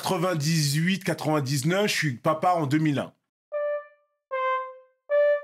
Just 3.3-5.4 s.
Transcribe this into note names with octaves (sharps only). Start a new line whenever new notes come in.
D5
C5
D5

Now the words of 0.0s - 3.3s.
98, 99. Je suis papa en 2001.